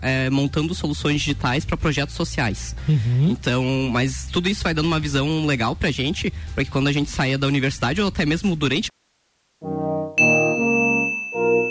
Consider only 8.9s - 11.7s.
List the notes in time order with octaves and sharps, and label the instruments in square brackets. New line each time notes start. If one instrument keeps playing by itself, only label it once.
[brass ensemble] F#2 D#3
[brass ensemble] A#2 D#3 [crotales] E7
[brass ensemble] C#2 A#3
B1 F4 A#4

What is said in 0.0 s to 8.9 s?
é, montando soluções digitais para projetos sociais. Uhum. Então, mas tudo isso vai dando uma visão legal pra gente, para que quando a gente saia da universidade, ou até mesmo durante